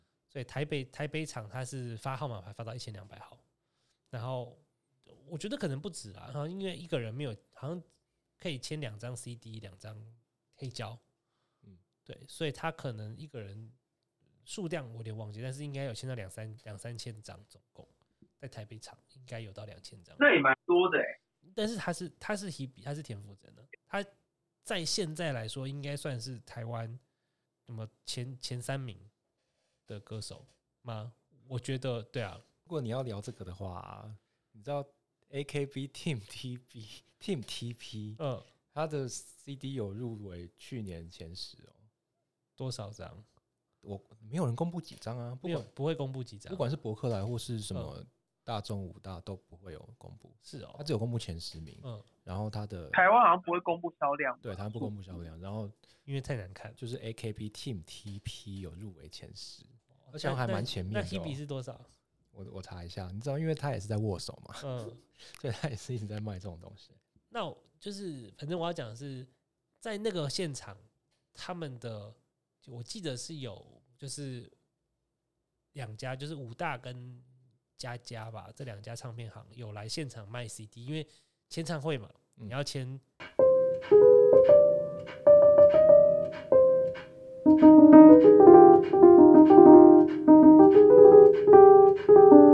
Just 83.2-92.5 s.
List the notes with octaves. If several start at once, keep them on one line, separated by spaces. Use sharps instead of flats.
C5
G#4
B4
C5
D5
D5
D5
D5
D#5
D5
C5
D#4
D#4
D4
D#4
B4
G#4
G4
F4
G4
G4
F4
D#4
D#4
G4
F4
D#4
F4
D#4
D#4
G4
G#4
B4
G#4
G4
G#4
G#4
G4
G#4
G4
D4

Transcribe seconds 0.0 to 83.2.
所以台北台北场他是发号码牌发到一千两百号，然后我觉得可能不止啊，然后因为一个人没有好像 可以签两张 CD 两张 黑胶，对，所以他可能一个人数量我有点忘记，但是应该有签到两三两三千张总共在台北场应该有到两千张，那也蛮多的哎、但是他是他是 Hebe，他是田馥甄的，他 在现在来说应该算是台湾什么前前三名的歌手吗？我觉得对啊，如果你要聊这个的话，你知道 AKB Team T B Team TP 嗯，他的 CD 有入围去年前十哦。多少张？我没有人公布几张啊，不管没有不会公布几张，不管是博客来或是什么大众五大都不会有公布，是哦。他，只有公布前十名，嗯，然后他的台湾好像不会公布销量。对他不公布销量，然后 因为太难看，就是 AKB Team TP 有入围前十，而且那还蛮那那前面的哦。Hebe 是多少？我我查一下，你知道，因为他也是在握手嘛，嗯，所以他也是一直在卖这种东西。那我就是反正我要讲的是，在那个现场，他们的就我记得是有就是两家，就是武大跟 佳佳吧，这两家唱片行有来现场卖 CD，因为 签唱会嘛，嗯你要签